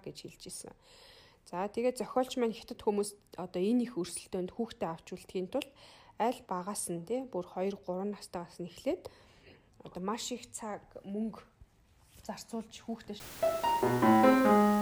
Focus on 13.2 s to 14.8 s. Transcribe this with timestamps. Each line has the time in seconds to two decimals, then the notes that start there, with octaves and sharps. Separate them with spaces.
13.43 E5
13.64 A#5
13.82 B2
14.02 A2
14.23 C4
14.45 G#3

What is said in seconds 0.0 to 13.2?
гэж хэлж исэн. За тэгээ зохиолч маань хятад хүмүүс одоо энэ их өрсөлдөөнд хүүхдээ авч үлдэхийн тулд аль багаас нь тий бүр 2 3 настайгаас нь эхлээд одоо маш их цаг мөнгө зарцуулж хүүхдэд